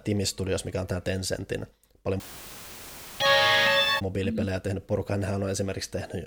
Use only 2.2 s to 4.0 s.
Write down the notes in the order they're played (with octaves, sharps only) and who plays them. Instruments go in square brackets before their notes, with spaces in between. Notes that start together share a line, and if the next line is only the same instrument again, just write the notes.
[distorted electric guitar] A#3 G#5 [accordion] C#5 D#5
[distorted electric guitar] A5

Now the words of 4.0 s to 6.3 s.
mobiilipelejä mm. tehnyt porukka, nehän on esimerkiksi tehnyt